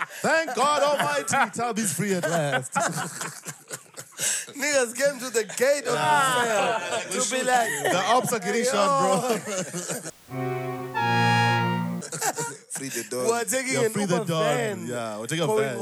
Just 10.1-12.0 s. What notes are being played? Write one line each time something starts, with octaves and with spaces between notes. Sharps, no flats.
C3 F#4
A#2 F3 A#4 G#5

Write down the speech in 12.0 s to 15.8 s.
Free the we're taking Yeah, an free Uber the dog. van. Yeah, we're taking a going van.